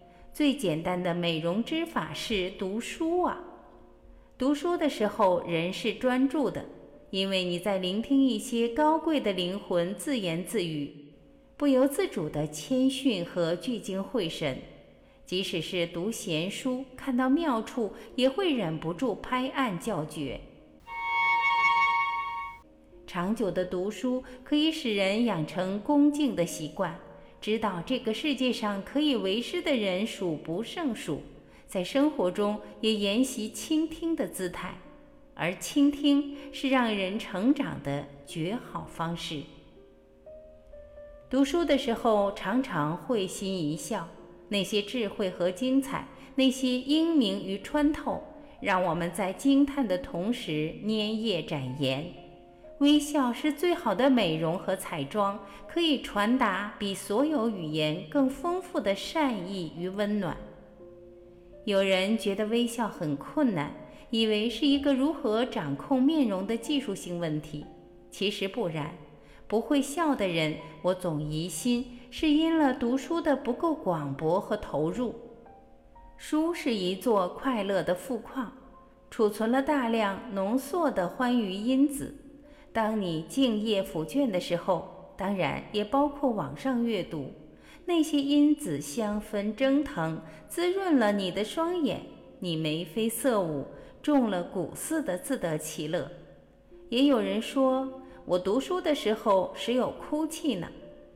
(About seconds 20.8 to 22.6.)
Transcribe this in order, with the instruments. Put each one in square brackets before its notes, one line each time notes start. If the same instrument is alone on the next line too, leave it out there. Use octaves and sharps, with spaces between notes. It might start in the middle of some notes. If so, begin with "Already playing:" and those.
[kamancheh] A#5 C#6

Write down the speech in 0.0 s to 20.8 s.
最简单的美容之法是读书啊！读书的时候，人是专注的，因为你在聆听一些高贵的灵魂自言自语。不由自主的谦逊和聚精会神，即使是读闲书，看到妙处也会忍不住拍案叫绝。